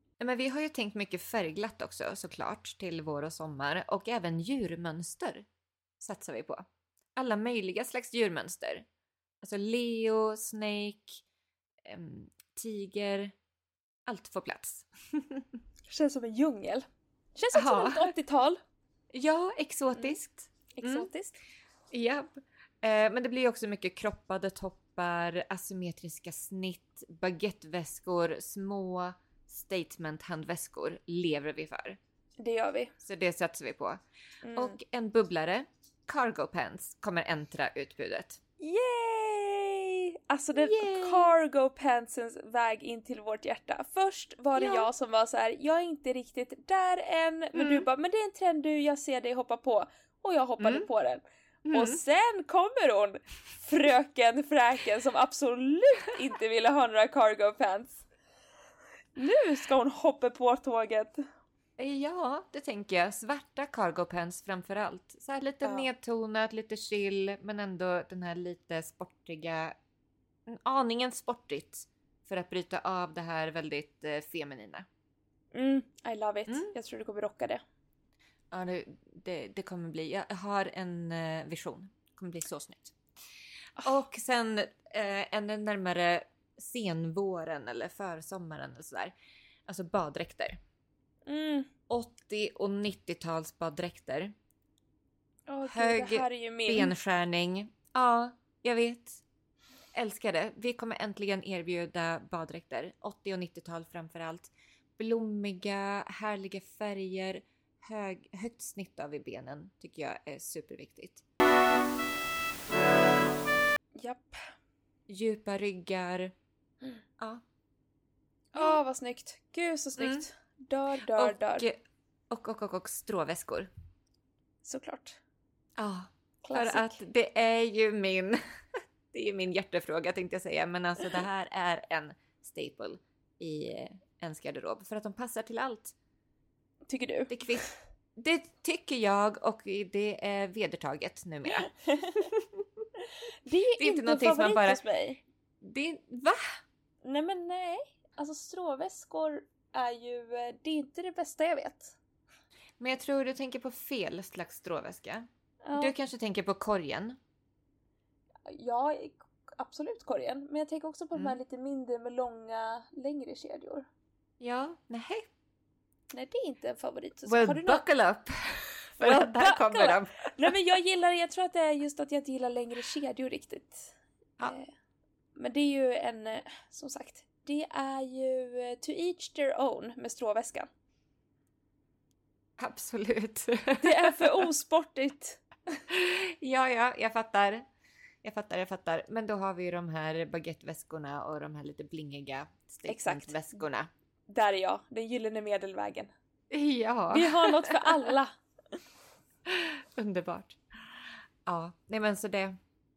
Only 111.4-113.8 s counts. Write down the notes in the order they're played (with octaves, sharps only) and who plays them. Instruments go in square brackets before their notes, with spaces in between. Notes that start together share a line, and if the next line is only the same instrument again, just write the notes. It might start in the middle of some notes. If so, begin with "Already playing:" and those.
Already playing: [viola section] B3 D4 F#4 [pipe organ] E5
[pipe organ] E5
[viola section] D3 F#3 B3 E4 [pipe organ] E5
[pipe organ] D5